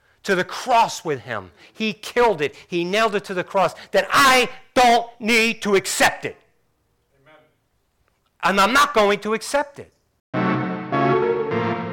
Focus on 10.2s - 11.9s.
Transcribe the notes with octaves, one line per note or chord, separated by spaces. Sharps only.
C3 F#3 A3 D#4
C#3 A3 C#4 F4
F#4
A4
A#4
A2 F3 A#3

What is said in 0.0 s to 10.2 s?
to the cross with him, he killed it, he nailed it to the cross, then I don't need to accept it. Amen. And I'm not going to accept it.